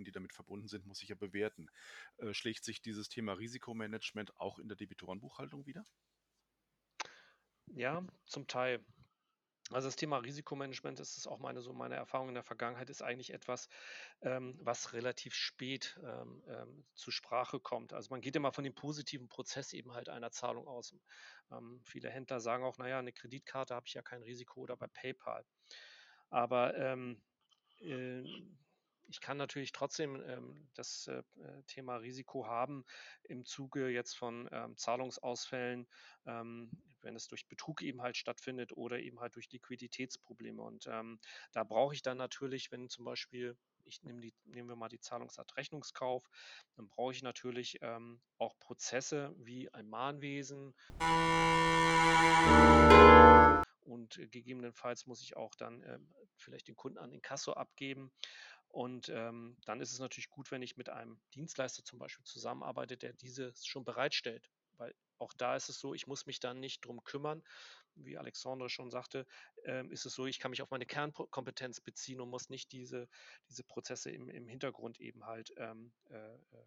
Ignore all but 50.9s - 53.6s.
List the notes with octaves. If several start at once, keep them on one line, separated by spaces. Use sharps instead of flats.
E3
D#2 D4 A4
F4 G#4 B4